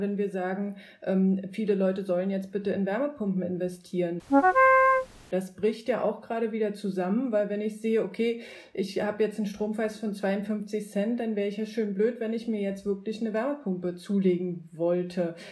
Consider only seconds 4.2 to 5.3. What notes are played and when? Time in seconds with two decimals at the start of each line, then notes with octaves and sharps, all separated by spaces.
4.30 C#4
4.41 F#4
4.53 C5